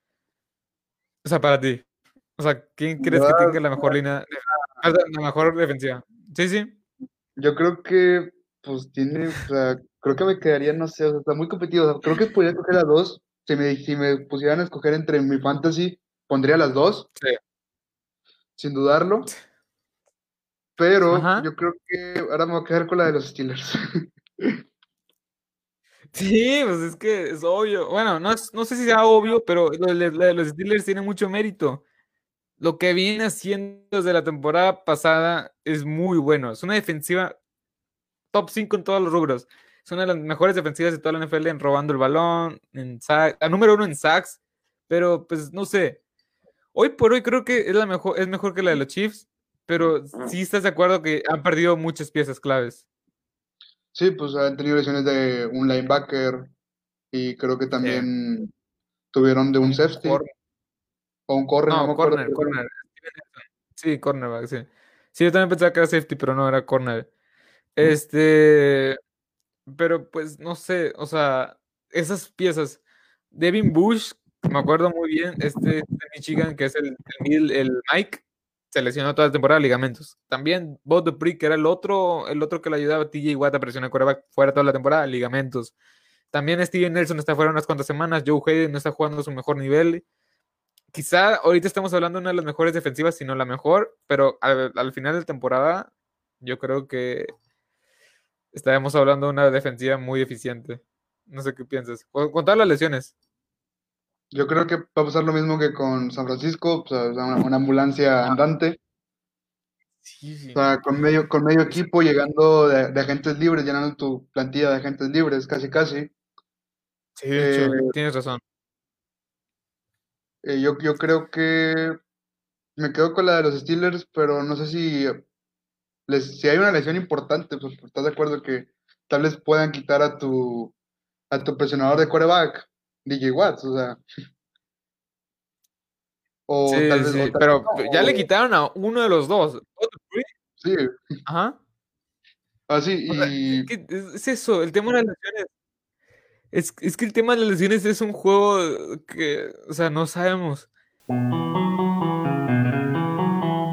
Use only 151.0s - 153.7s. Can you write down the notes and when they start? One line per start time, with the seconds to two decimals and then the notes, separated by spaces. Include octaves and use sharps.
151.09 B2
151.32 E3
151.55 F#3
151.79 F#3
152.01 E3
152.25 C#3
152.48 B2
152.65 B2
152.72 C#3
152.95 E3
153.19 F#3
153.42 E3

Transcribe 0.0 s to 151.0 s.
O sea, para ti. O sea, ¿quién crees que tenga la mejor línea, la mejor defensiva? Sí, sí. Yo creo que, pues tiene, o sea, creo que me quedaría, no sé, o sea, está muy competido. creo que podría coger a dos. Si me, si me pusieran a escoger entre mi fantasy, pondría las dos. Sí. Sin dudarlo. Pero yo creo que ahora me voy a quedar con la de los Steelers. Sí, pues es que es obvio. Bueno, no, no sé si sea obvio, pero la de los Steelers tiene mucho mérito. Lo que viene haciendo desde la temporada pasada es muy bueno. Es una defensiva top 5 en todos los rubros. Es una de las mejores defensivas de toda la NFL en robando el balón, en a número uno en sacks, pero pues no sé. Hoy por hoy creo que es la mejor, es mejor que la de los Chiefs, pero sí estás de acuerdo que han perdido muchas piezas claves. Sí, pues han tenido lesiones de un linebacker y creo que también tuvieron de un safety. O un corner. No, corner, corner. Sí, cornerback, sí. Sí, yo también pensaba que era safety, pero no, era corner. Este, pero pues no sé, o sea, esas piezas. Devin Bush, me acuerdo muy bien, este, de Michigan, que es el, el, el Mike, se lesionó toda la temporada de ligamentos. También Bob Dupree, que era el otro, el otro que le ayudaba a TJ Watt a presionar el fuera toda la temporada, ligamentos. También Steven Nelson está fuera unas cuantas semanas, Joe Hayden no está jugando a su mejor nivel. Quizá ahorita estamos hablando de una de las mejores defensivas, si no la mejor, pero al, final de temporada yo creo que estaremos hablando de una defensiva muy eficiente. No sé qué piensas. Con todas las lesiones. Yo creo que va a pasar lo mismo que con San Francisco, una, ambulancia andante. O sea, con medio, con medio equipo llegando de, agentes libres, llenando tu plantilla de agentes libres, casi casi. Sí, eh, tienes razón. Eh, yo, yo creo que me quedo con la de los Steelers, pero no sé si, les, si hay una lesión importante, pues estás de acuerdo que tal vez puedan quitar a tu, a tu presionador de quarterback DJ Watts, o sea. O tal vez, pero ya le quitaron a uno de los dos. Sí. Ajá. Así, ah, y. es, eso, el tema de las lesiones. Es, es, que el tema de las lesiones es un juego que, o sea, no sabemos.